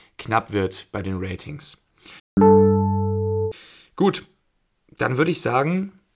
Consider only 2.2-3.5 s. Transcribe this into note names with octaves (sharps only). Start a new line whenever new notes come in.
G2 A4